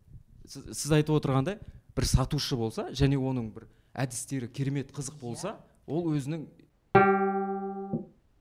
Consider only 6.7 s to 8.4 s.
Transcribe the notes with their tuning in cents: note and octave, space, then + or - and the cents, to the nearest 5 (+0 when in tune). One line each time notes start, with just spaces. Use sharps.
G3 +0 G4 -30